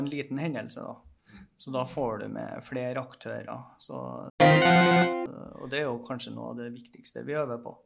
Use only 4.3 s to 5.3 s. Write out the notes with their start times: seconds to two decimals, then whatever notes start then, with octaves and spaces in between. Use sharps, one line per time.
4.40 D#3 C4 F4 B6
4.62 F3 F#5